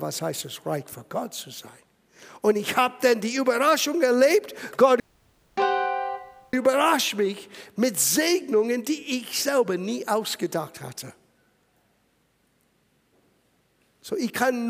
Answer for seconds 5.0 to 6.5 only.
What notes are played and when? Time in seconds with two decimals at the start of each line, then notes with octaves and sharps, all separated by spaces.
5.57 G4 C5 F#5